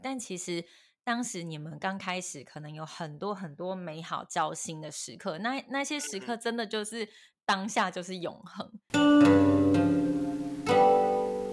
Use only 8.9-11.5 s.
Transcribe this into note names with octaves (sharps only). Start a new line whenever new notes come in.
D4
G2 C#3
F3
G3 B3 A4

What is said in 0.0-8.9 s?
但其实当时你们刚开始，可能有很多很多美好交心的时刻。那那些时刻真的就是当下就是永恒。